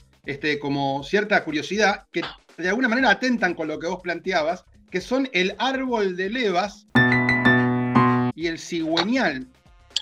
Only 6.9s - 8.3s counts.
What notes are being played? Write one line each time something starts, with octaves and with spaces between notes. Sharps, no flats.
B2 A6
B6
B6
B2 A6
B2 C6